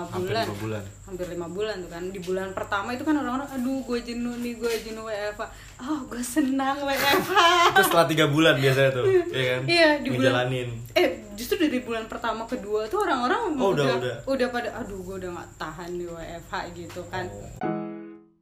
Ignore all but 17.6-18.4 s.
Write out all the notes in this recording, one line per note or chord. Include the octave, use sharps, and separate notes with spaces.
E3 G#3 F#5